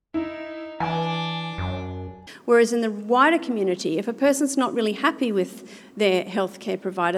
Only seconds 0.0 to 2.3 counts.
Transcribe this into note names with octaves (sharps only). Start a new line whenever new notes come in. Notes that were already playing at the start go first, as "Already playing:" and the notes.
D#4 E4
E3 D4 G#5 D6
F#2